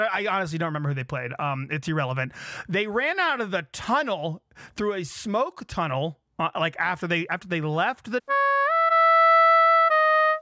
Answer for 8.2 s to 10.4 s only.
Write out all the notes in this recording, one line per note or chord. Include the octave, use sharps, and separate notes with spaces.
C#5
E5
E5
D#5